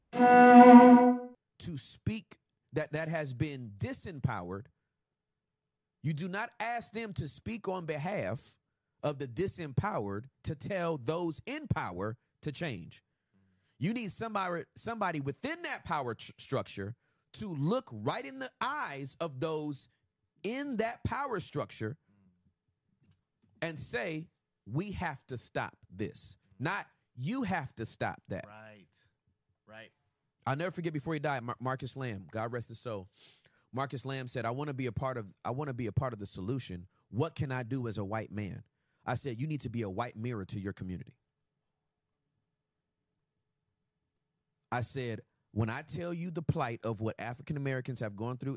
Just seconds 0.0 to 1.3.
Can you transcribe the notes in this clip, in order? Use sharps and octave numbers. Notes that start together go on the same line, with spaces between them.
B3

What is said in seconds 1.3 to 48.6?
to speak that that has been disempowered. You do not ask them to speak on behalf of the disempowered to tell those in power to change. You need somebody somebody within that power tr- structure to look right in the eyes of those in that power structure and say, "We have to stop this." Not you have to stop that. Right. Right. I'll never forget before he died, Mar- Marcus Lamb, God rest his soul. Marcus Lamb said, "I want to be a part of I want to be a part of the solution. What can I do as a white man?" I said, "You need to be a white mirror to your community." I said, "When I tell you the plight of what African Americans have gone through